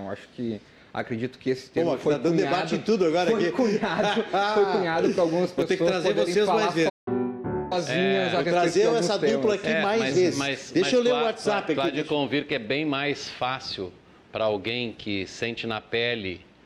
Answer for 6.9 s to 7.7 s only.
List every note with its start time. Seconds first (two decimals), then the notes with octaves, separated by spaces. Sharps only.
7.07 B2 G3 B3 F#4
7.44 D2 D3 F#3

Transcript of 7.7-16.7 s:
sozinhas É, vou trazer de essa dupla aqui É, mais mas- vezes. mas- Deixa mas eu ler o WhatsApp tu há aqui. de deixa- convir que é bem mais fácil para alguém que sente na pele,